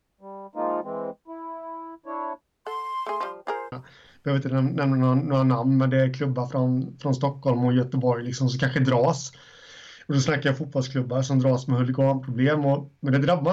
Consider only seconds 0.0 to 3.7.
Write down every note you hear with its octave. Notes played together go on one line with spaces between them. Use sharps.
G3
F3 G#3 A#3 D#4 F4
E3 G#3 C4
E4
D4 E4 C#5
A4 F#5 C6
A3 G#4
F3 G3 F4
F4 G#4 A#4 C5